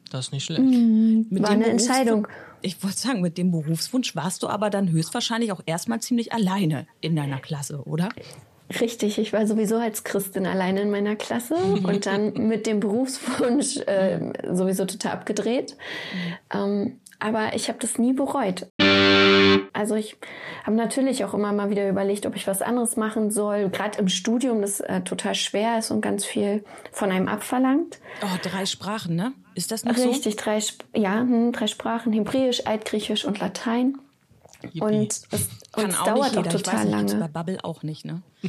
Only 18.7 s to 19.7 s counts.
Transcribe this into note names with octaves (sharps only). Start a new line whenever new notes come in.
G3 D4